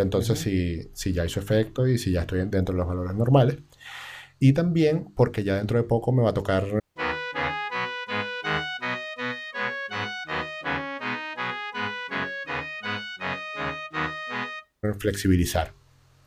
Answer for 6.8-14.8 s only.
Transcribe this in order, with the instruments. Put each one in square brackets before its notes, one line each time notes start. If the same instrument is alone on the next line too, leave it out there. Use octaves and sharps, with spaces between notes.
[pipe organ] D#2 D#3 F#3 B3 B4
D#2 C#3 B3 G#4
B2 F#3 B3 B4
G#2 G#3 B3 B4
D#2 D#3 G#3 F#5
B2 F#3 B3 D#5
B2 B3 D#5
B2 G#3 B3 C#5
G#2 F#3 B3 F#5
D#2 D#3 F#3 B3 D#5
D#2 C#3 F#3 B3 C#4
B2 G#3 B3 D#4
B2 F#3 B3 G#4
G#2 G#3 B3 B4
F#2 C#3 G#3 B3 C#5
D#2 C#3 B3 D#5
G#2 G#3 B3 F#5
F#2 C#3 B3 D#5
D#2 C#3 G#3
D#2 D#3 F#3 B3 D#5
B2 G#3 B3